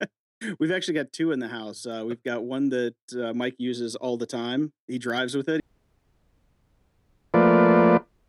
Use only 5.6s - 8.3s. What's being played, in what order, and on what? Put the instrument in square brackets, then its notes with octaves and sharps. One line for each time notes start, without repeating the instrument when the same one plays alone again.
[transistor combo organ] F3 A3 A#3 F4 B4 D5